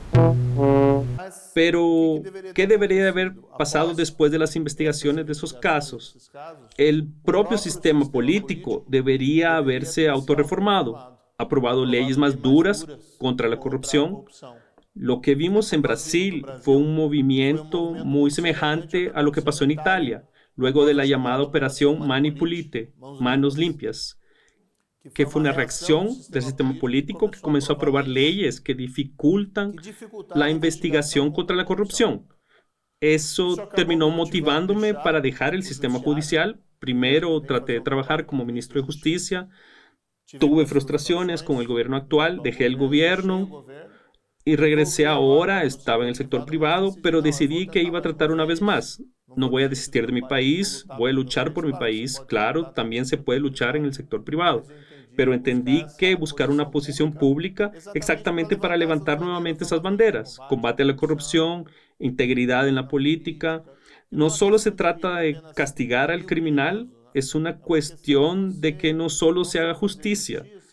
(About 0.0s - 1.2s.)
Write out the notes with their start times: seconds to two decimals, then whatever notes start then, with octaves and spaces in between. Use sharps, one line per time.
0.15 B2 E3
0.58 C#3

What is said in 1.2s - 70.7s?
pero ¿qué debería haber pasado después de las investigaciones de esos casos? El propio sistema político debería haberse autorreformado, aprobado leyes más duras contra la corrupción, lo que vimos en Brasil fue un movimiento muy semejante a lo que pasó en Italia, luego de la llamada operación Mani Pulite, manos limpias, que fue una reacción del sistema político que comenzó a aprobar leyes que dificultan la investigación contra la corrupción. Eso terminó motivándome para dejar el sistema judicial. Primero traté de trabajar como ministro de Justicia. Tuve frustraciones con el gobierno actual, dejé el gobierno y regresé ahora, estaba en el sector privado, pero decidí que iba a tratar una vez más. No voy a desistir de mi país, voy a luchar por mi país. Claro, también se puede luchar en el sector privado, pero entendí que buscar una posición pública exactamente para levantar nuevamente esas banderas, combate a la corrupción, integridad en la política. No solo se trata de castigar al criminal, es una cuestión de que no solo se haga justicia,